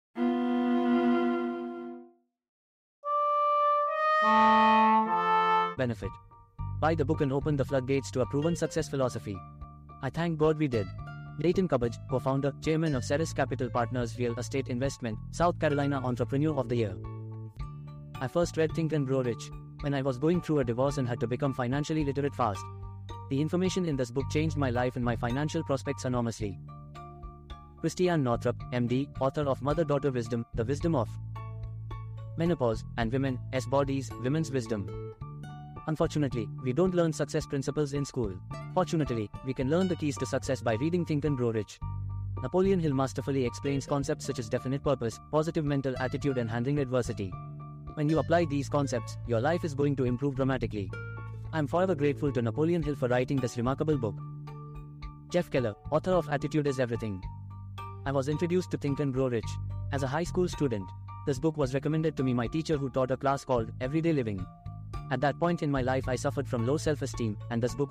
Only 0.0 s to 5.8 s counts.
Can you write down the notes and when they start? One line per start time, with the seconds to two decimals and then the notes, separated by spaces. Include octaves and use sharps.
0.16 B3 F4
3.05 D5
3.86 D#5
4.24 A3
5.07 F3 A4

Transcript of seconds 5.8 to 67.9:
benefit. Buy the book and open the floodgates to a proven success philosophy. I thank God we did. Leighton Cubbage, co-founder, chairman of Ceres Capital Partners Real Estate Investment, South Carolina Entrepreneur of the Year. I first read Think and Grow Rich when I was going through a divorce and had to become financially literate fast. The information in this book changed my life and my financial prospects enormously. Christiane Northrup, MD, author of Mother Daughter Wisdom, The Wisdom of Menopause and Women, S Bodies, Women's Wisdom. Unfortunately, we don't learn success principles in school. Fortunately, we can learn the keys to success by reading Think and Grow Rich. Napoleon Hill masterfully explains concepts such as definite purpose, positive mental attitude, and handling adversity. When you apply these concepts, your life is going to improve dramatically. I am forever grateful to Napoleon Hill for writing this remarkable book. Jeff Keller, author of Attitude is Everything. I was introduced to Think and Grow Rich as a high school student. This book was recommended to me by my teacher who taught a class called Everyday Living. At that point in my life, I suffered from low self esteem, and this book